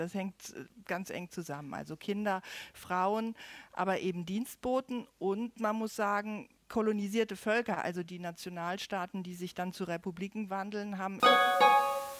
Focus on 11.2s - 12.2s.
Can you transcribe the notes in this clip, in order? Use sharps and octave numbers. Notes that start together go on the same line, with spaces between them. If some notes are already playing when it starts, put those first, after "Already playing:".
C#5 F#5 D#6
C#5 G#5 D#6